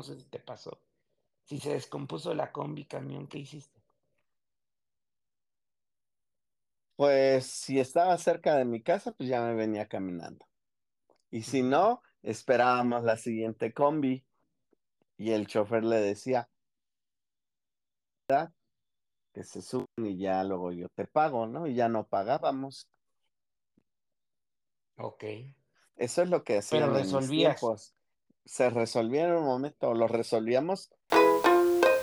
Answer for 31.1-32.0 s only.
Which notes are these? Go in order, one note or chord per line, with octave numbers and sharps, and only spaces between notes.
E3 G#3 B4
F3 F4
C5 D#5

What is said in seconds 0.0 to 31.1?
sé si te pasó? Si se descompuso la combi camión, ¿qué hiciste? Pues si estaba cerca de mi casa, pues ya me venía caminando. Y si no, esperábamos la siguiente combi y el chofer le decía que se suben y ya luego yo te pago, ¿no? Y ya no pagábamos. Ok, Eso es lo que pero hacían en mis resolvías. Se resolvía en un momento, lo resolvíamos